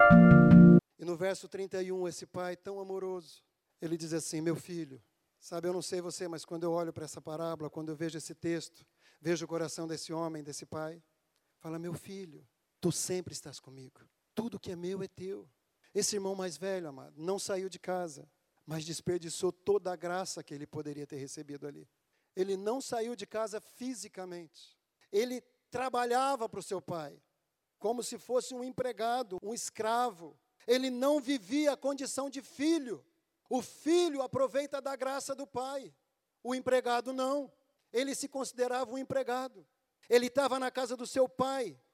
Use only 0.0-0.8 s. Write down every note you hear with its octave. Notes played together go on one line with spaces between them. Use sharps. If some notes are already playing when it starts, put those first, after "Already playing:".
Already playing: D5 F5
F3 A#3
D3
F3 A#3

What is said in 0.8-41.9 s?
E no verso 31, esse pai tão amoroso, ele diz assim: Meu filho, sabe, eu não sei você, mas quando eu olho para essa parábola, quando eu vejo esse texto, vejo o coração desse homem, desse pai, fala: Meu filho, tu sempre estás comigo, tudo que é meu é teu. Esse irmão mais velho, amado, não saiu de casa, mas desperdiçou toda a graça que ele poderia ter recebido ali. Ele não saiu de casa fisicamente, ele trabalhava para o seu pai, como se fosse um empregado, um escravo ele não vivia a condição de filho. O filho aproveita da graça do pai. O empregado não. Ele se considerava um empregado. Ele estava na casa do seu pai,